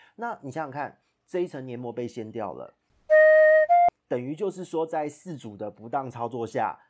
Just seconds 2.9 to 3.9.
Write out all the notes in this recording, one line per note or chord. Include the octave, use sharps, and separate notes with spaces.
D#5
F5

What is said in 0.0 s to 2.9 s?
那你想想看，这一层黏膜被掀掉了，